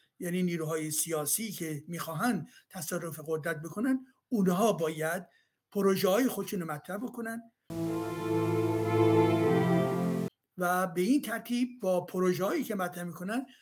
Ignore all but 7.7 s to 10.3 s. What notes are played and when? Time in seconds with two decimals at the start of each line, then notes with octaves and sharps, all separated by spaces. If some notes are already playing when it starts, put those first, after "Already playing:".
Already playing: A2 E3
7.85 F4 A4
8.17 A2 E3
8.81 A2 E3 F4 A4
9.13 F4 A4
9.45 C3 F3 E4 G4
9.78 A3